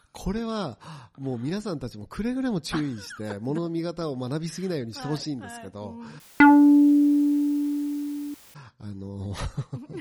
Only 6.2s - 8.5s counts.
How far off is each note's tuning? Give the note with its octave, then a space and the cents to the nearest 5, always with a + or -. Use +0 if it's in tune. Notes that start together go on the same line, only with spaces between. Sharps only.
D4 -20